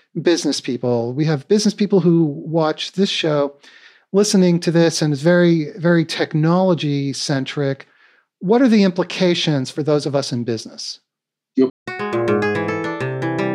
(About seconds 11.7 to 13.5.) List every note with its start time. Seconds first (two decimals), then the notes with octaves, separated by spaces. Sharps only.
11.87 F#4
11.99 G#3
12.13 A#2
12.28 G#2
12.42 G#4
12.55 E3
12.68 A4
12.84 D4
13.00 C3
13.22 E3
13.39 G3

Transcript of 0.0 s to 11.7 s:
business people? We have business people who watch this show listening to this and it's very, very technology centric. What are the implications for those of us in business? You